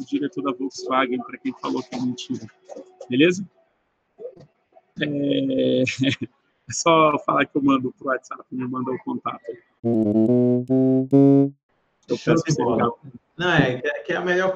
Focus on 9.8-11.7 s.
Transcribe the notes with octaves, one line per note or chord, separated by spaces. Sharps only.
A#2
A2
G#2
A2
B2
C3
C#3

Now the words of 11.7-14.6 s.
Eu peço que legal. Não, é que é a melhor